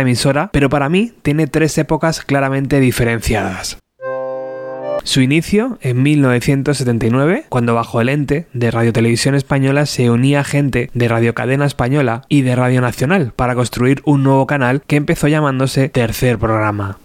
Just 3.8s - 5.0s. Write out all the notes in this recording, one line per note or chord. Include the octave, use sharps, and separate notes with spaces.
C3 C5
D#3
C3
D#3 D5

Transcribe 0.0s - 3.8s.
emisora, pero para mí tiene tres épocas claramente diferenciadas.